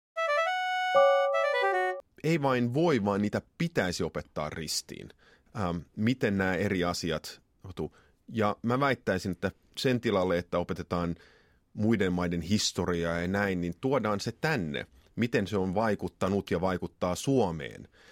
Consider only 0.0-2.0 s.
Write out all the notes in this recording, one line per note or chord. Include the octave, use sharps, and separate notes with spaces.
E5
D5
E5
F#5
C#5 G5 D6
E5
D5
B4
G4
F#4